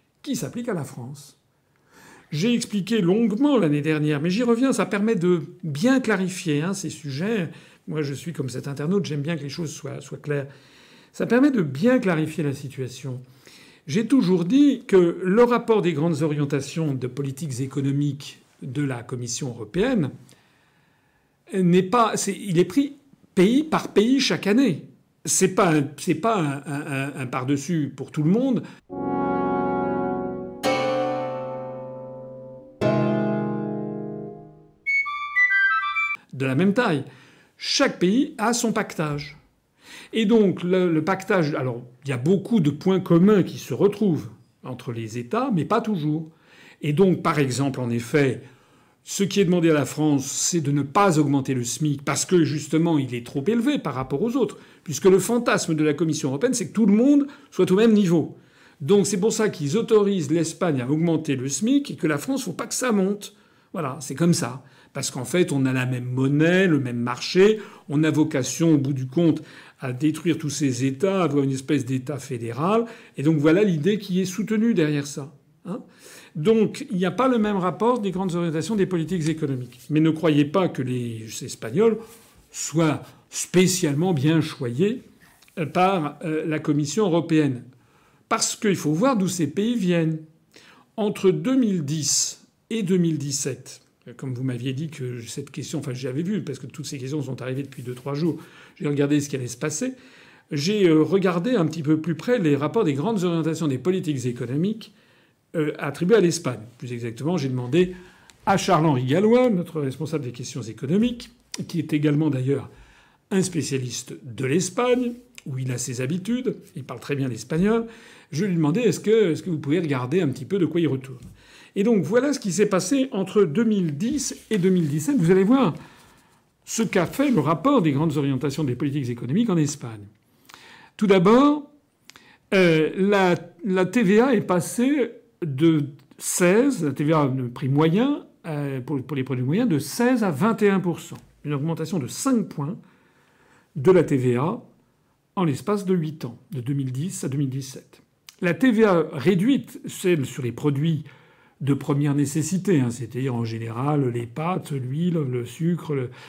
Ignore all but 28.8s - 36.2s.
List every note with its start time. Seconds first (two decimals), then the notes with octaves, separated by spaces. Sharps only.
28.91 C2 F2 B3 C#4 F#4
30.63 C3 A3 B3 C4 D4 F#4
32.81 C3 D#3 G#3 F4 E5
34.87 C#7
35.06 D6
35.36 B6
35.50 G6
35.70 E6
35.82 D6
35.95 D7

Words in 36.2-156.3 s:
de la même taille. Chaque pays a son pactage. Et donc le, pactage, alors il y a beaucoup de points communs qui se retrouvent entre les États, mais pas toujours. Et donc par exemple, en effet, ce qui est demandé à la France, c'est de ne pas augmenter le SMIC parce que justement il est trop élevé par rapport aux autres, puisque le fantasme de la Commission européenne, c'est que tout le monde soit au même niveau. Donc c'est pour ça qu'ils autorisent l'Espagne à augmenter le SMIC et que la France, faut pas que ça monte. Voilà, c'est comme ça parce qu'en fait, on a la même monnaie, le même marché, on a vocation, au bout du compte, à détruire tous ces États, à avoir une espèce d'État fédéral. Et donc voilà l'idée qui est soutenue derrière ça. Hein donc il n'y a pas le même rapport des grandes orientations des politiques économiques. Mais ne croyez pas que les Espagnols soient spécialement bien choyés euh, par euh, la Commission européenne. Parce qu'il faut voir d'où ces pays viennent. Entre 2010 et 2017, comme vous m'aviez dit que cette question, enfin j'avais vu, parce que toutes ces questions sont arrivées depuis deux trois jours, j'ai regardé ce qui allait se passer. J'ai euh, regardé un petit peu plus près les rapports des grandes orientations des politiques économiques euh, attribués à l'Espagne. Plus exactement, j'ai demandé à Charles-Henri Gallois, notre responsable des questions économiques, qui est également d'ailleurs un spécialiste de l'Espagne, où il a ses habitudes, il parle très bien l'espagnol. Je lui demandais est-ce que, est-ce que vous pouvez regarder un petit peu de quoi il retourne? Et donc voilà ce qui s'est passé entre 2010 et 2017. Vous allez voir ce qu'a fait le rapport des grandes orientations des politiques économiques en Espagne. Tout d'abord, euh, la, TVA est passée de 16, la TVA de prix moyen euh, pour, les produits moyens, de 16 à 21% Une augmentation de 5 points de la TVA en l'espace de 8 ans, de 2010 à 2017. La TVA réduite, celle sur les produits de première nécessité, hein, c'est-à-dire en général les pâtes, l'huile, le sucre,